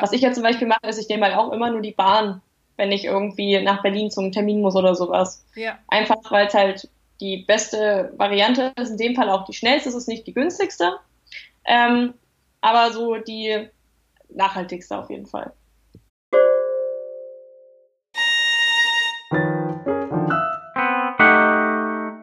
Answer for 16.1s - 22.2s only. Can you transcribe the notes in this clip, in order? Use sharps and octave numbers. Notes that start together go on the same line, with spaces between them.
F#4 G#4 C5 D5
A#5
D#3 F3 B4 C#5 A6
C#4 G#4 A#4
D3 D#3 F3
E5 F5 D#6 E6 F#6
B3 C4
A3 D#4 G4 D#5 F#5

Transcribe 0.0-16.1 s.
Was ich jetzt zum Beispiel mache, ist, ich nehme halt auch immer nur die Bahn, wenn ich irgendwie nach Berlin zum Termin muss oder sowas. Ja. Einfach, weil es halt die beste Variante ist. In dem Fall auch die schnellste, es ist nicht die günstigste. Ähm, aber so die nachhaltigste auf jeden Fall.